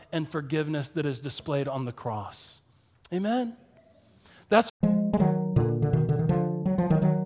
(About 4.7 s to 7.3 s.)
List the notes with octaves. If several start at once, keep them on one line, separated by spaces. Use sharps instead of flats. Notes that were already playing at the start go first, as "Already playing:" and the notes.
F3 G#3
G#3
D#3 F#3
A#2 D3
D3
B2 D#3
D3
D#3
D3 F3
F#3
F3
D#3 F#3
D#3 F#3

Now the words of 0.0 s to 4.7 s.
and forgiveness that is displayed on the cross. Amen? That's